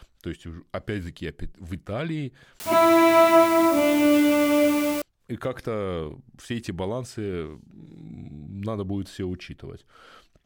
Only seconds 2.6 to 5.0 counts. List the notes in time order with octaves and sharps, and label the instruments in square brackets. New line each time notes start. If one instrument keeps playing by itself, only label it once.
[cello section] E4
D4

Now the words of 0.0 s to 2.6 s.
то есть, опять-таки, опять в Италии,